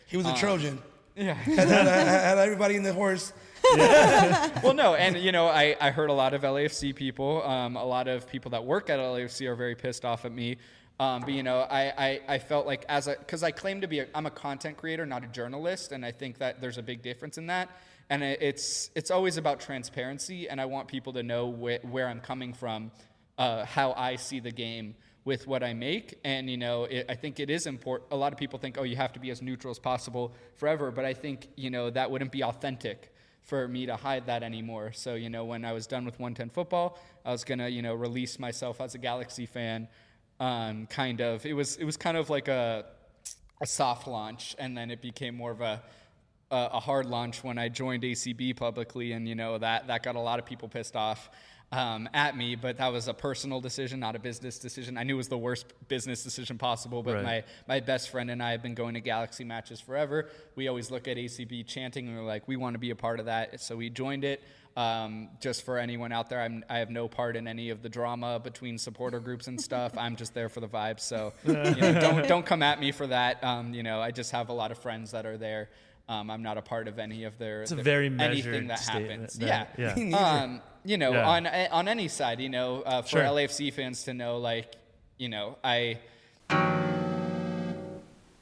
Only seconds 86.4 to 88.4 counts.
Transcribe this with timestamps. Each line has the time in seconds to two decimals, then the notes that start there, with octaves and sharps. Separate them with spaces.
86.50 G2 D#3 F3 F#3 A#3